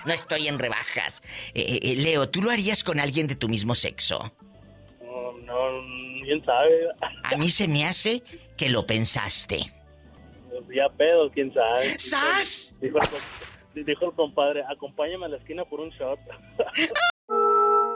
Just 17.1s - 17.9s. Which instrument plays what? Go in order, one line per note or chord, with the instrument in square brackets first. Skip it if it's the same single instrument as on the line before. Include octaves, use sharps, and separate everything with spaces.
[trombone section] A#3 G#4 A#4 [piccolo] E6